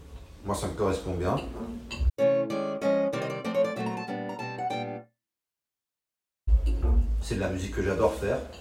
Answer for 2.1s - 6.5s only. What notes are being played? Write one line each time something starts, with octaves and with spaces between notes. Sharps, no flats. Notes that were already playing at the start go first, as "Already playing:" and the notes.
C3 E3 A3 C#4 C#5
D#3 G#3 C#4 D5
F3 G#3 C#4 D#5
C3 D#3 G3 C4 D5
D#5
D5
F3 A3 C4 D5
C#5
D5
A#2 F#3 A3 C4 E5
A#5
A5
A#2 G3 B3 D4
A#5
B2 G3 C4 A5
F#5
A#2 G3 B3 D4 G5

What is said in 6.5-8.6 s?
C'est de la musique que j'adore faire.